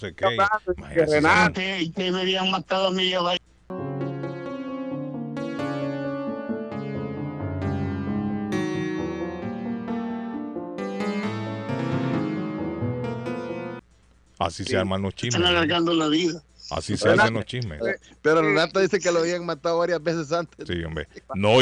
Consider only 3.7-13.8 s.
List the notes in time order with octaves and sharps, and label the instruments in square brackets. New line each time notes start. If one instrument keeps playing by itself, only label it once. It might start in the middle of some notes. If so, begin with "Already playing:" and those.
Already playing: [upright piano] F#3 [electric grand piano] C4
[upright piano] C#3
[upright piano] F3 [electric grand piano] C#4
[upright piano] F3 [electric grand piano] C#4
[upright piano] C4 [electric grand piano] C#4
[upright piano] C4
D3
A#3
[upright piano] E3 [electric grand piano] C#4
[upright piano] C#3 [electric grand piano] D4
[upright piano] C#4
C#4
A3
A3
[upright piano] C#3 [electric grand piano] G#3
[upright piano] F2
D3
F#2
[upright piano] C#2 [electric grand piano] G3
[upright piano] C#2
G#2
G#2
[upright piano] D#3 [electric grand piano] F#3
[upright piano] D#3
E2
F3
[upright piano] A#2 [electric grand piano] G3
[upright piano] A#3
[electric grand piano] A3 [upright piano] A#3
[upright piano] A#3
D4
F3
[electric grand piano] G3 [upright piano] B3
[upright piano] G3 [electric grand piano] G#3
[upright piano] A2 [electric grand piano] A3
[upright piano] C#4
[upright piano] C3 [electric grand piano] A#3
[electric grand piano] E3
[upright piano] C3 [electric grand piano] F3
[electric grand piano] A3
[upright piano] D#3 [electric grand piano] G#3
[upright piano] F#3
E2
B2
[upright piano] A3 [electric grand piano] A#3
[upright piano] F3 [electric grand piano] B3
[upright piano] F3